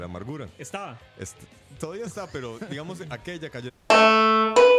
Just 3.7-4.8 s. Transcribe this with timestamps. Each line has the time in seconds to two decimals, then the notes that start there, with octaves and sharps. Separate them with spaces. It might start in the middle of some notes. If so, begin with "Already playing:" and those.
3.90 A3
4.56 B4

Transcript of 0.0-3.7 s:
la amargura. Estaba. Est- todavía está, pero digamos aquella calle